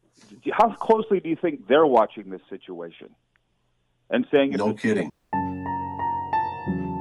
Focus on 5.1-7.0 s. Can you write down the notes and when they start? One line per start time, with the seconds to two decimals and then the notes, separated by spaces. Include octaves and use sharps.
5.33 F#2 C#3 F#3 A5
5.66 A#5
5.99 A#5
6.33 A5
6.66 E2 C#3 F#3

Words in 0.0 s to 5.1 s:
How closely do you think they're watching this situation? And saying, if no the kidding.